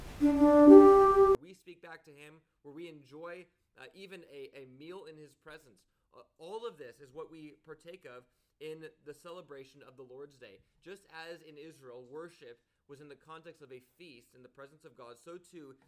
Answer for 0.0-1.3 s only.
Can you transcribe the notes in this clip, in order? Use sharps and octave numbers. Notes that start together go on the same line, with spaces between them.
D4
D4
G4